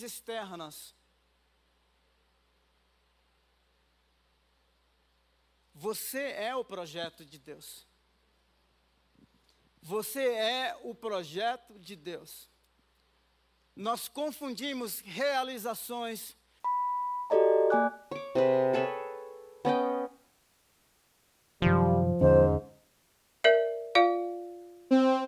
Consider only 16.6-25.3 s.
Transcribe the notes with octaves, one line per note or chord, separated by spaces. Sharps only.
B5
F#4 G4 A4 D5 D#5 A#5
A#3 D5 G#5 D6 F#6
C#5 D6
C3 G#4 B4
G#4 A4 B4 C#5
B3 C#4 D#5 G5
F#2 C3 D#3 F3 G3
E2 G#2 D3 C#4 C5
A#4 D5 E5
F4 D5 F5
C4